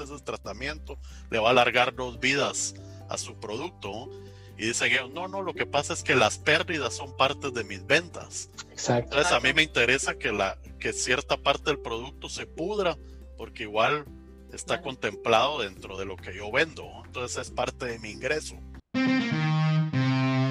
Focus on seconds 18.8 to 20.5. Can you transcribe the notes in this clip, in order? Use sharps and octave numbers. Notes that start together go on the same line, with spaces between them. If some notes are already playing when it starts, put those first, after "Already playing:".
C4
C4
A#3
D#3
C3